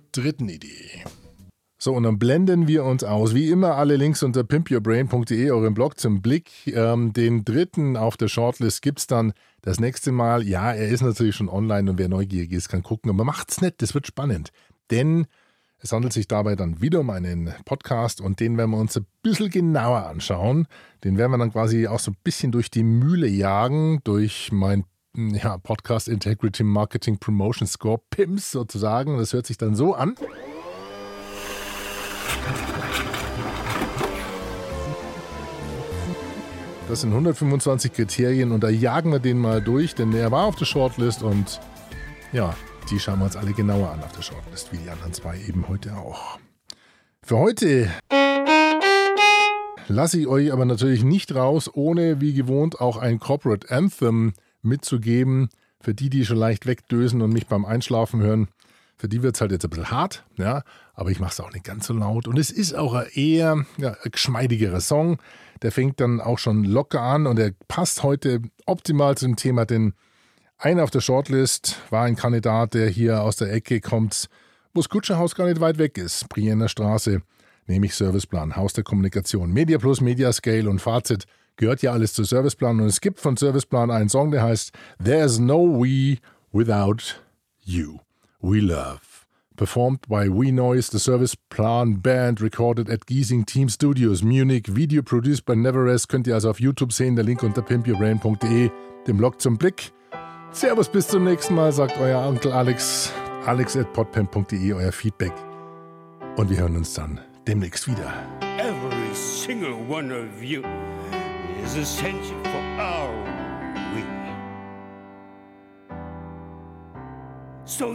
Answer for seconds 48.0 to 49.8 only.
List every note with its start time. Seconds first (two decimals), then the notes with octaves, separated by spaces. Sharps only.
48.11 C#4
48.47 D#4
48.82 G4
49.17 G#4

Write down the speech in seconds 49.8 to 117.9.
lasse ich euch aber natürlich nicht raus, ohne wie gewohnt auch ein Corporate Anthem mitzugeben. Für die, die schon leicht wegdösen und mich beim Einschlafen hören, für die wird es halt jetzt ein bisschen hart, ja, aber ich mache es auch nicht ganz so laut. Und es ist auch ein eher ja, ein geschmeidigerer Song. Der fängt dann auch schon locker an und er passt heute optimal zum Thema, denn einer auf der Shortlist war ein Kandidat, der hier aus der Ecke kommt, wo das Kutscherhaus gar nicht weit weg ist, Brienner Straße, nämlich Serviceplan, Haus der Kommunikation, Media Plus, Media Scale und Fazit gehört ja alles zu Serviceplan und es gibt von Serviceplan einen Song, der heißt There's No We Without You. We Love Performed by We Noise, the Service Plan Band, recorded at Giesing Team Studios, Munich. Video produced by Neverest. Könnt ihr also auf YouTube sehen. Der Link unter pimpyourbrain.de, dem Blog zum Blick. Servus, bis zum nächsten Mal, sagt euer Onkel Alex. Alex at podpimp.de, euer Feedback. Und wir hören uns dann demnächst wieder. Every single one of you is essential for our we. So